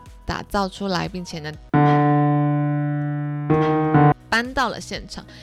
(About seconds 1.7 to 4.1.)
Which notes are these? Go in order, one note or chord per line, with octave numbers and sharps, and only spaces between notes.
D3
D#3
D3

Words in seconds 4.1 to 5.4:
搬到了现场，